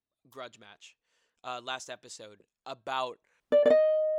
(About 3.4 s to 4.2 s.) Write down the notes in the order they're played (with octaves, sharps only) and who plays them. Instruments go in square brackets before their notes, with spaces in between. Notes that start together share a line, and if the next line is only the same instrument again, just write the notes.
[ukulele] D5
D5
D#5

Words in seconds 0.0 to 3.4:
grudge match, uh, last episode about